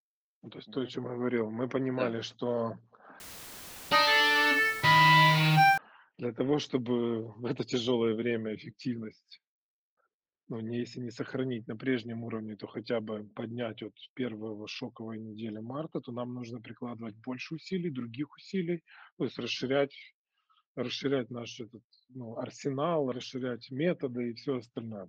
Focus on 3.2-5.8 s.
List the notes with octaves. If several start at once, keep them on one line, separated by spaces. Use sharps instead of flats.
D4 D#4
A4
D#3 D#5 B5
G5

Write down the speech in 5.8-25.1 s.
для того, чтобы в это тяжелое время эффективность, ну, не, если не сохранить на прежнем уровне, то хотя бы поднять от первого шоковой недели марта, то нам нужно прикладывать больше усилий, других усилий, то есть расширять расширять наш этот, ну, арсенал, расширять методы и все остальное.